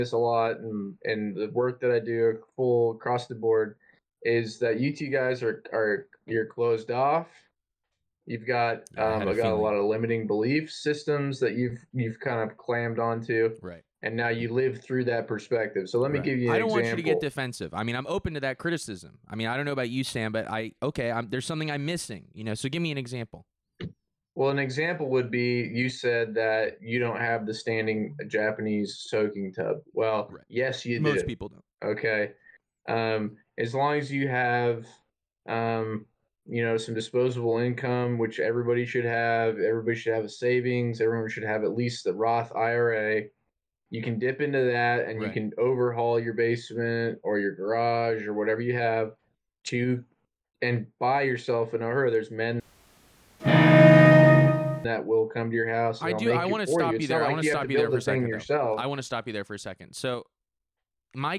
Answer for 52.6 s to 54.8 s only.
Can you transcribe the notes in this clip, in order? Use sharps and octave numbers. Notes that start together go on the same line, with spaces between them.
C#3 E3 A#3 D#4 D5 D#5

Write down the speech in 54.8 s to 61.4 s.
that will come to your house. and I do- make I wanna stop you It's there. I like wanna stop you there for a second. Yourself. I want to stop you there for a second. So, my